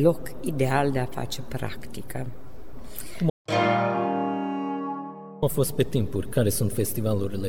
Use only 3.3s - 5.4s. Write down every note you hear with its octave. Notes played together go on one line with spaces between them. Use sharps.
A#2 D#3 G3 F4
C#4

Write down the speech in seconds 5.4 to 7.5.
a fost pe timpuri? Care sunt festivalurile,